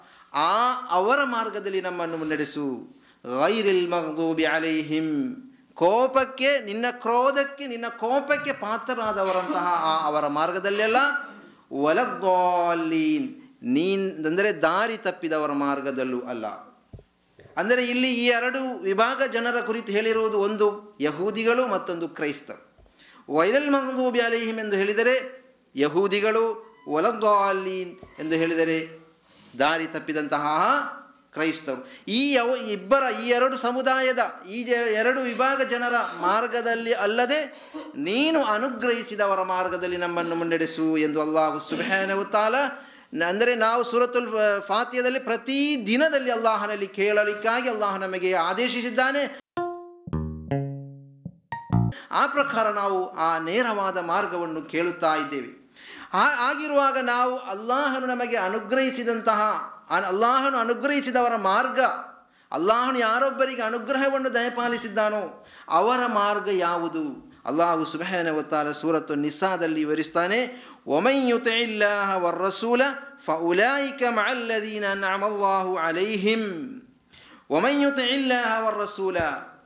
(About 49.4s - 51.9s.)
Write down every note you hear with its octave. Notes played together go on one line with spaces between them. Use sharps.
F4
D#2
C#3
A#5
A#1